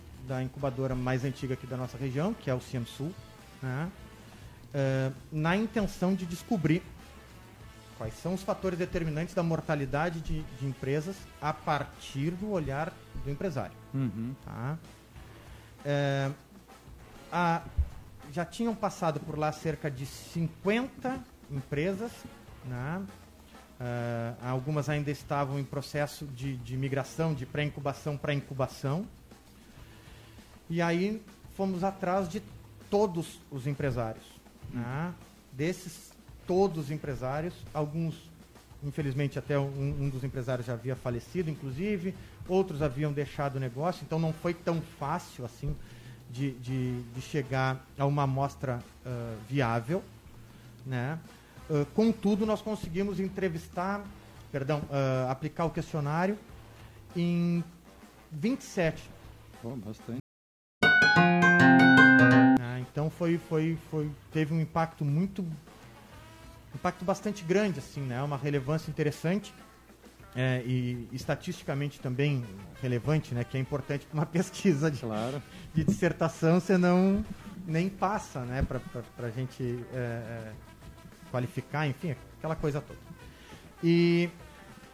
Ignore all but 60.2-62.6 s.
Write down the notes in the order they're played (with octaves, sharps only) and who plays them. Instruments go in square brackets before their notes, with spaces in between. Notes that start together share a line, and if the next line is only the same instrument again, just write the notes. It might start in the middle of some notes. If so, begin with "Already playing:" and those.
[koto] F#5
G#5
F3
C5
C3
F#5
C5
B2
C3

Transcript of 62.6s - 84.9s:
Né? Então foi, foi, foi, teve um impacto muito, impacto bastante grande, assim, né? Uma relevância interessante é, e estatisticamente também relevante, né? Que é importante para uma pesquisa de, claro. de dissertação, você não nem passa, né? Para a gente é, é, qualificar, enfim, aquela coisa toda. E